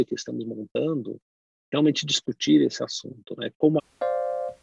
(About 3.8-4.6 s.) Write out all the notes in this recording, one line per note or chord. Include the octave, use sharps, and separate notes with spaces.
C5 D5 F5